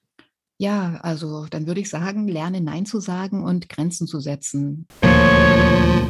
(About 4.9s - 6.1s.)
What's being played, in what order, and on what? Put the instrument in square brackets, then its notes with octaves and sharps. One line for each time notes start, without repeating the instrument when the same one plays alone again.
[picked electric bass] D#1 D2 A#2 [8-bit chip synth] F3 [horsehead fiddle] C#5